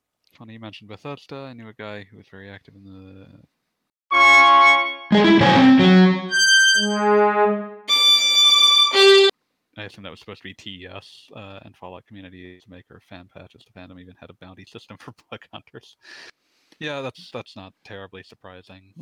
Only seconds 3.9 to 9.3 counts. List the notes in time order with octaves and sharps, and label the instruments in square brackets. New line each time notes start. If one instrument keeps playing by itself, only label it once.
[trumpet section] C#4 F4 C#6
[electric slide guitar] G#3 G#4
E4
B2 F#3 C5 C#5 G#5
C4
F#3
[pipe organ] G6
G#3
[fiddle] D6
G4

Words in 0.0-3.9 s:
Funny you mentioned Bethesda. I knew a guy who was very active in the.